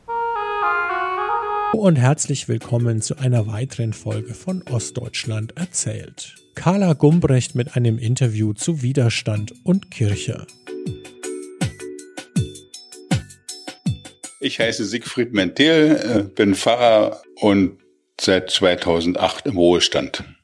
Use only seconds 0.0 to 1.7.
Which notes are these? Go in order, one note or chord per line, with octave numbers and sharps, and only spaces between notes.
A#4
G#4
F4
F#4
G#4
A#4
G#4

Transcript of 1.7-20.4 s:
und herzlich willkommen zu einer weiteren Folge von Ostdeutschland erzählt. Carla Gumbrecht mit einem Interview zu Widerstand und Kirche. Ich heiße Siegfried Mentel, äh, bin Pfarrer und seit 2008 im Ruhestand.